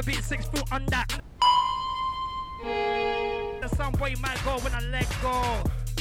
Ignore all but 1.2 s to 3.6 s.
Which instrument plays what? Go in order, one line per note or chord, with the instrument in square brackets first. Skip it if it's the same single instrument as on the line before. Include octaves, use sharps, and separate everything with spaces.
[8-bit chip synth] B5 [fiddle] C6
[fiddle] A#3 G#4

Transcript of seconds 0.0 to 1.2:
a beat six foot on that, and